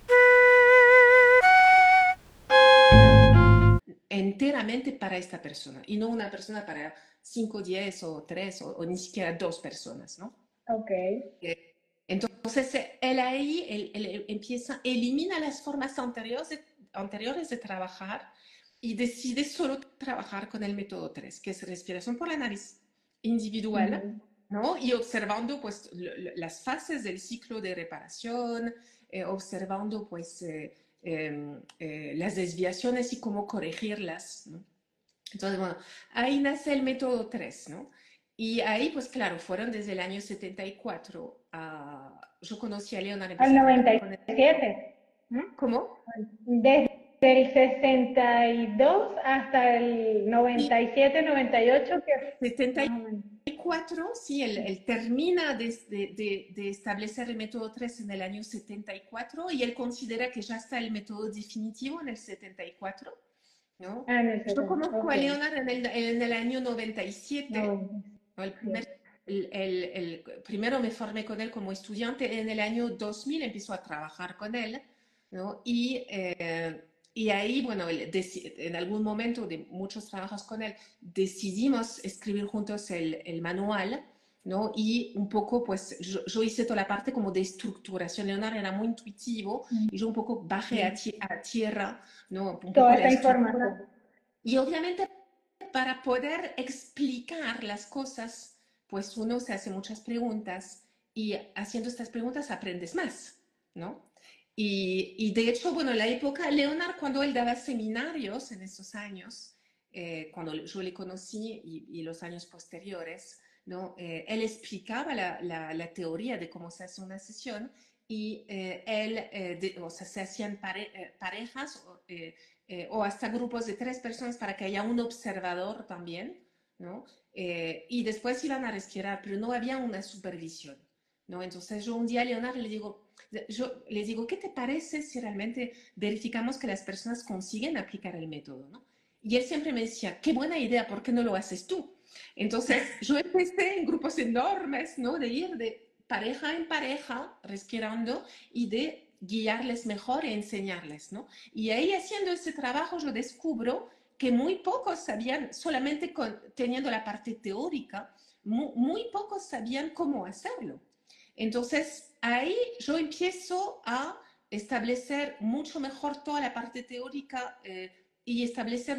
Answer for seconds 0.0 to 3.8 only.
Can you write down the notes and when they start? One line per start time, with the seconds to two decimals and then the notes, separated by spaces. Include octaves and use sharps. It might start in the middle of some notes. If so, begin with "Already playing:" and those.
0.09 B4
1.42 F#5
2.51 C5 G#5
2.92 G#1 A2
3.34 F4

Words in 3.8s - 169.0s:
enteramente para esta persona y no una persona para 5, 10 o 3 o, ni siquiera dos personas, ¿no? Ok. Eh, entonces, él ahí él, empieza, elimina las formas anteriores de, anteriores de trabajar y decide solo trabajar con el método 3, que es respiración por la nariz individual, ¿no? Y observando pues las fases del ciclo de reparación, eh, observando pues eh, em, eh, las desviaciones y cómo corregirlas, ¿no? Entonces, bueno, ahí nace el método 3, ¿no? Y ahí, pues claro, fueron desde el año 74 a... Yo conocí a Leonardo. Al 97. ¿Cómo? Desde del 62 hasta el 97, 98. Que... 74, sí, él, termina de, de, de, establecer el método 3 en el año 74 y él considera que ya está el método definitivo en el 74. ¿no? Ah, el Yo conozco a Leonard en el, en el año 97. el el, el, primero me formé con él como estudiante, en el año 2000 empezó a trabajar con él. ¿no? Y eh, y ahí, bueno, en algún momento de muchos trabajos con él, decidimos escribir juntos el, el manual, ¿no? Y un poco, pues, yo, hice toda la parte como de estructuración. Leonardo era muy intuitivo mm. y yo un poco bajé a, a tierra, ¿no? toda esta información. Y obviamente, para poder explicar las cosas, pues uno se hace muchas preguntas y haciendo estas preguntas aprendes más, ¿no? Y, de hecho, bueno, en la época, Leonard, cuando él daba seminarios en esos años, eh, cuando yo le conocí y, los años posteriores, ¿no? Eh, él explicaba la, la, teoría de cómo se hace una sesión y eh, él, o sea, se hacían parejas o hasta grupos de tres personas para que haya un observador también, ¿no? y después iban a respirar, pero no había una supervisión. ¿No? Entonces yo un día a Leonardo le digo, yo les digo, ¿qué te parece si realmente verificamos que las personas consiguen aplicar el método? ¿no? Y él siempre me decía, qué buena idea, ¿por qué no lo haces tú? Entonces yo empecé en grupos enormes, ¿no? De ir de pareja en pareja, respirando y de guiarles mejor e enseñarles, ¿no? Y ahí haciendo ese trabajo yo descubro que muy pocos sabían, solamente teniendo la parte teórica, muy pocos sabían cómo hacerlo. Entonces, ahí yo empiezo a establecer mucho mejor toda la parte teórica eh, y establecer